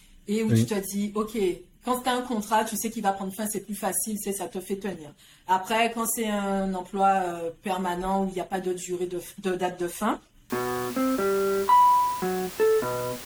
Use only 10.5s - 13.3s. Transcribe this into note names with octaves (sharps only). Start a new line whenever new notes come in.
B2
C4
G3
B5
F#3
A4
B2